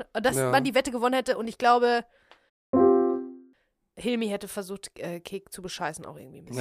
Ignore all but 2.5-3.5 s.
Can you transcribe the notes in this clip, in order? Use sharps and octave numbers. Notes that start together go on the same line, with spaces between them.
C4 F4 G4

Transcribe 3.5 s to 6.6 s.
Hilmi hätte versucht, äh, Kek zu bescheißen auch irgendwie ein bisschen.